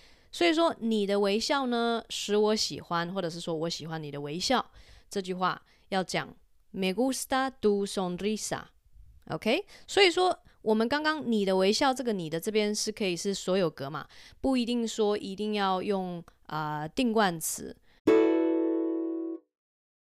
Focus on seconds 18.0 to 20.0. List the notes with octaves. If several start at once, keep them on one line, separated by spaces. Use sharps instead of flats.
E4 F#4 A4 B4 D5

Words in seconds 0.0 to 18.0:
所以说你的微笑呢，使我喜欢，或者是说我喜欢你的微笑。这句话要讲 me gusta tu sonrisa。OK，所以说。我们刚刚你的微笑，这个你的这边是可以是所有格嘛？不一定说一定要用啊、呃、定冠词。